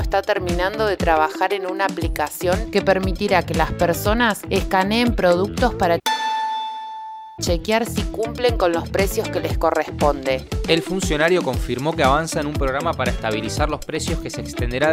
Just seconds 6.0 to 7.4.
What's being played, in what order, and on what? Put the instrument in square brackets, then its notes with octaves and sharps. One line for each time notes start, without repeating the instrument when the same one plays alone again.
[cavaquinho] A5